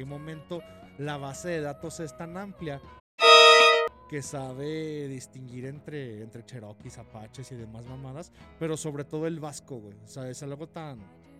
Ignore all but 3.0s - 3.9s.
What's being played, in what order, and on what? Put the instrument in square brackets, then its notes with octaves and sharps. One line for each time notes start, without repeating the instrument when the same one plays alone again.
[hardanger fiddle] A#4 D#5 [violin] E5 D#6